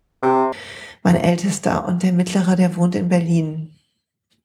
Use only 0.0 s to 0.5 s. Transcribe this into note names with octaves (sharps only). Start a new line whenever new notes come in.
C3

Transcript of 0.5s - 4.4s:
Mein Ältester und der Mittlere, der wohnt in Berlin.